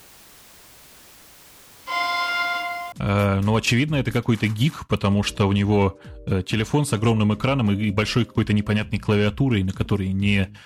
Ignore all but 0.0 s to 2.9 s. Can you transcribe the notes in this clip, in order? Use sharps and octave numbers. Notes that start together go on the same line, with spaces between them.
F5 C6